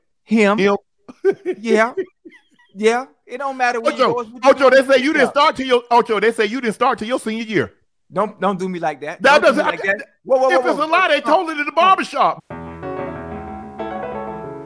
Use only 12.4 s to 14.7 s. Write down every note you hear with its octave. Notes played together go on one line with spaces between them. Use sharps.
E2
E3
C#3 C#4 F#4
E2 C#4
E4
E2
C#2
C#2
C#2
C#2 E4 A4
C#5 F#5
C#2
B4 E5
C#2 A4 C#5
E3 E4 A4
C#3